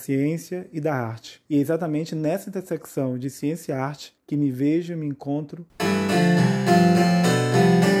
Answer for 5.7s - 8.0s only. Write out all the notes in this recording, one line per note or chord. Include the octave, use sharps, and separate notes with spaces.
G2 E3 A3 E4
D3 F3 A3 D4
C2 C3 E3
G2 F3 C4 F4
A2 F3 C4
B2 B3 D4 A4 C5
C2 C3 F3 B3
A2 E3 G3 D4 G4